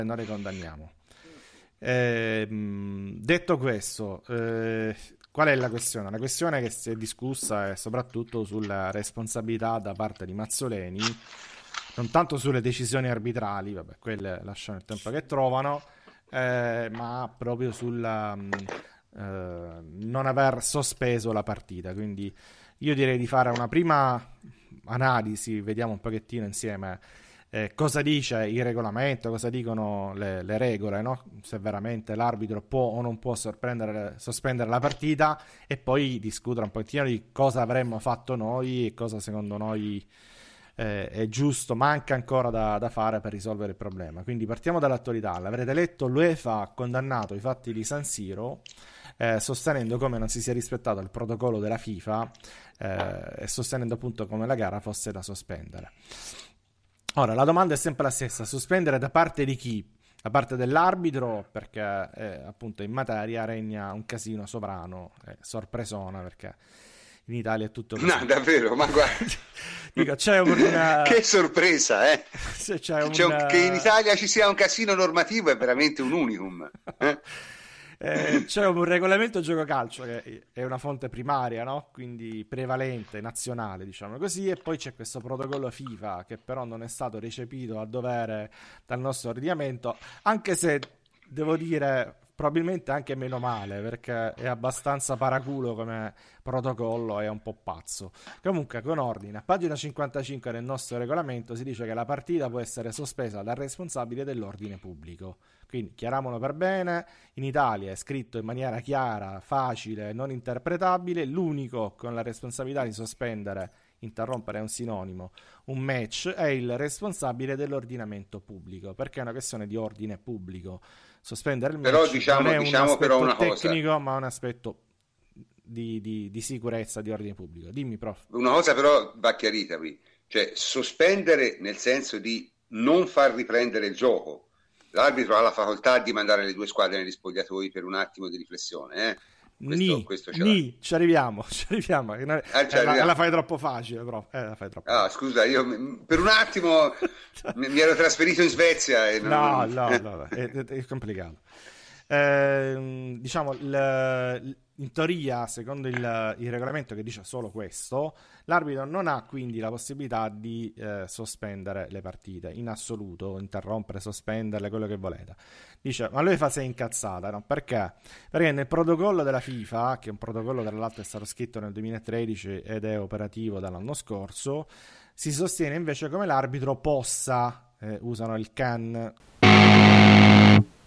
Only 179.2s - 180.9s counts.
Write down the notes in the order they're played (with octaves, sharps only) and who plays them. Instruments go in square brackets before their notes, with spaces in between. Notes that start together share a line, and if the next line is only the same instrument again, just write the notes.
[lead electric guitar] G#2 F#4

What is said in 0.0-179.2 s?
noi le condanniamo. Ehm, detto questo, eh, qual è la questione? La questione che si è discussa è soprattutto sulla responsabilità da parte di Mazzoleni, non tanto sulle decisioni arbitrali, vabbè, quelle lasciano il tempo che trovano, eh, ma proprio sul non aver sospeso la partita. Quindi io direi di fare una prima analisi, vediamo un pochettino insieme eh, cosa dice il regolamento, cosa dicono le, le regole, no? se veramente l'arbitro può o non può sospendere la partita e poi discutere un pochettino di cosa avremmo fatto noi e cosa secondo noi eh, è giusto, manca ancora da, da fare per risolvere il problema. Quindi partiamo dall'attualità. L'avrete letto, l'UEFA ha condannato i fatti di San Siro eh, sostenendo come non si sia rispettato il protocollo della FIFA eh, e sostenendo appunto come la gara fosse da sospendere. Ora, la domanda è sempre la stessa, sospendere da parte di chi? Da parte dell'arbitro, perché eh, appunto in materia regna un casino sovrano, eh, sorpresona, perché in Italia è tutto così. No, davvero, ma guarda, Dico, c'è una... che sorpresa, eh? c'è C'è un- un- che in Italia ci sia un casino normativo è veramente un unicum. eh? Eh, c'è un regolamento gioco calcio che è una fonte primaria, no? quindi prevalente, nazionale, diciamo così, e poi c'è questo protocollo FIFA che però non è stato recepito a dovere dal nostro ordinamento, anche se devo dire probabilmente anche meno male perché è abbastanza paraculo come protocollo è un po' pazzo. Comunque con ordine, a pagina 55 del nostro regolamento si dice che la partita può essere sospesa dal responsabile dell'ordine pubblico. Quindi chiariamolo per bene, in Italia è scritto in maniera chiara, facile, non interpretabile, l'unico con la responsabilità di sospendere interrompere è un sinonimo, un match è il responsabile dell'ordinamento pubblico, perché è una questione di ordine pubblico. Sospendere il match però, diciamo, non è diciamo un però aspetto una tecnico, cosa. ma un aspetto di, di, di, sicurezza, di ordine pubblico. Dimmi, prof. Una cosa però va chiarita qui, cioè sospendere nel senso di non far riprendere il gioco. L'arbitro ha la facoltà di mandare le due squadre negli spogliatoi per un attimo di riflessione, eh? Questo, ni, questo ni, ci arriviamo, ci arriviamo. Eh, ah, eh, la, la, fai troppo facile, però. Eh, fai troppo ah, scusa, io per un attimo mi ero trasferito in Svezia. E non... No, no, no, è, è complicato. Eh, diciamo, il, in teoria, secondo il, il, regolamento che dice solo questo, l'arbitro non ha quindi la possibilità di eh, sospendere le partite in assoluto, interrompere, sospenderle, quello che volete. Dice, ma lui fa sei incazzata, no? Perché? Perché nel protocollo della FIFA, che è un protocollo tra l'altro è stato scritto nel 2013 ed è operativo dall'anno scorso, si sostiene invece come l'arbitro possa, eh, usano il can